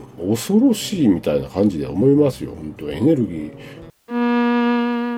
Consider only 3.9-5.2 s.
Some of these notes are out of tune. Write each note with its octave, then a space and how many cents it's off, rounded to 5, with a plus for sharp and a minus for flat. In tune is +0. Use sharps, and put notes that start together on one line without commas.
A#3 +45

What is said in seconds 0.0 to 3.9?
恐ろしいみたいな感じで思いますよ。本当エネルギー